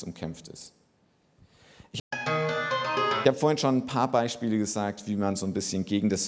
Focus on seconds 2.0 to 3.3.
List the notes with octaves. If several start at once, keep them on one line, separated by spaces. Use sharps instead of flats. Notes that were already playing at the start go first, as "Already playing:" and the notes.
G#5
D#3
D4
C5
D#4
G#4
A2